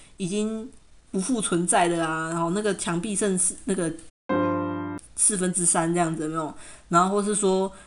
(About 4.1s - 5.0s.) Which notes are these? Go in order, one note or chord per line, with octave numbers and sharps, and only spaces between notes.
G2 F3 C5